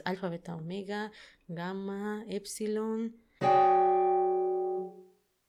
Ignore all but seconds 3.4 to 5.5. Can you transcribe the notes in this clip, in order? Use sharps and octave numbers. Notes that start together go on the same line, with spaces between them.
F#3 F#4 G#4 D5 G5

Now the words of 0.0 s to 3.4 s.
alfa, beta, omega, gamma, epsilon.